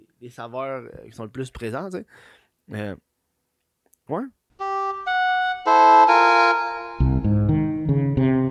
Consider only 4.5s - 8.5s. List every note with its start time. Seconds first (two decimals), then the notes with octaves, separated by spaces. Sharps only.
4.60 G4
5.07 F#5
5.66 E4 A4 C5
6.08 F4 A#4 G#5
7.00 C2
7.24 G#2
7.49 D#3
7.89 C#3
8.17 C3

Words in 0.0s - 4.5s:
les, saveurs euh, qui sont le plus présentes. Euh, ouais.